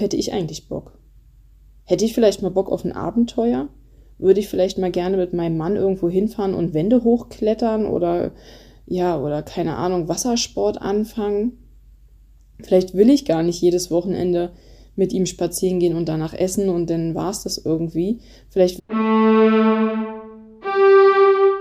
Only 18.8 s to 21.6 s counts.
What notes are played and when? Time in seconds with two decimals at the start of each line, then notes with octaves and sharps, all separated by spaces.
18.91 A3
20.65 G4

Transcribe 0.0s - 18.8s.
hätte ich eigentlich Bock? Hätte ich vielleicht mal Bock auf ein Abenteuer? Würde ich vielleicht mal gerne mit meinem Mann irgendwo hinfahren und Wände hochklettern oder ja, oder keine Ahnung, Wassersport anfangen? Vielleicht will ich gar nicht jedes Wochenende mit ihm spazieren gehen und danach essen und dann war es das irgendwie. Vielleicht